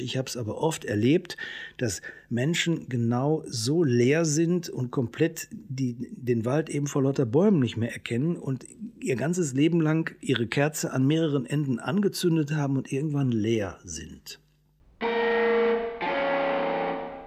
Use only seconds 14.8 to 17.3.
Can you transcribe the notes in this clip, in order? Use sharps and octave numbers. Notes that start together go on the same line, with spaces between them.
A3 A#4
F3 C#4